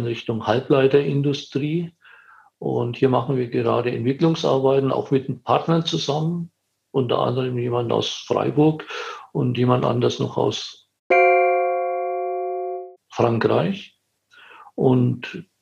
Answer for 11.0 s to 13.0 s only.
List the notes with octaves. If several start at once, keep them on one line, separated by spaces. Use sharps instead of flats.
F#4 C5 F5 C7 D7